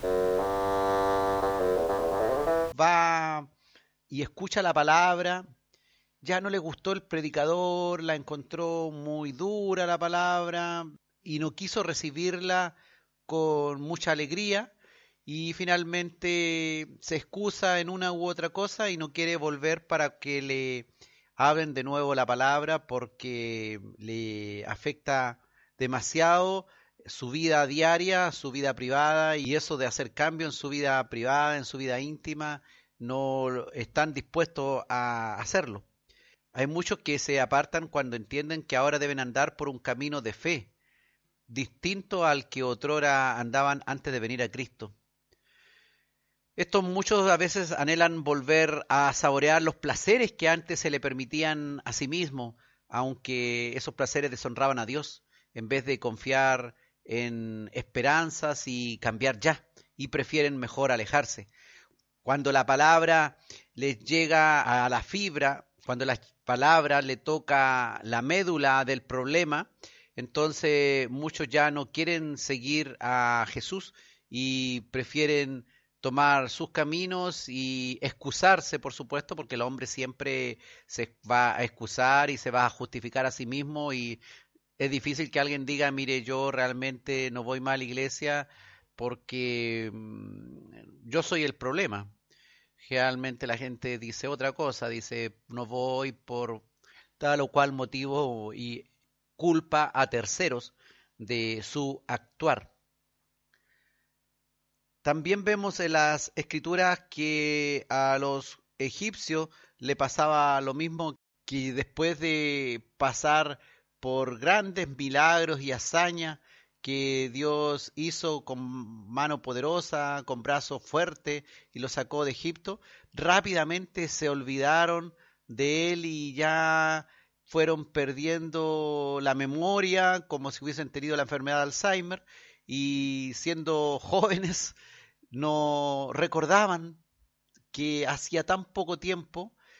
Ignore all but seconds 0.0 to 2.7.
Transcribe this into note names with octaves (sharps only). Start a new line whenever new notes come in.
F#2
G2
G2
F#2
E2
G2
E2
G2
A2
C3
D3
E3